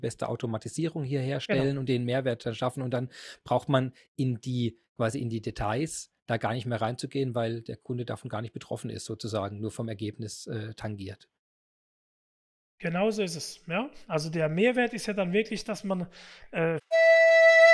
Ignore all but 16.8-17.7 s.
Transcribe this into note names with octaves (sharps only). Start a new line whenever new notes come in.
E5